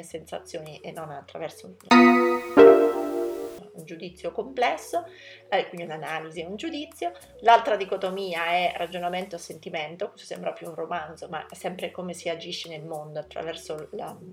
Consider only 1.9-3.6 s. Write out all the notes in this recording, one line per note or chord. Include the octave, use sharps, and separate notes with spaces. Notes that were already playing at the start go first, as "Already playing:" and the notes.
B3 F4 A#5 D#6 B6 C#7
D4 F4 G4 A#4 E5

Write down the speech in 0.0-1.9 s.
e sensazioni e non attraverso un,